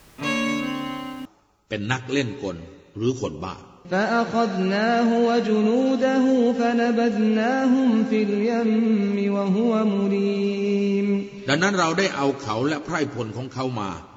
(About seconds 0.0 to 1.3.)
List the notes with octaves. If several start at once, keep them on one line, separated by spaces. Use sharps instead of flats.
D3 A#3 C#5
C4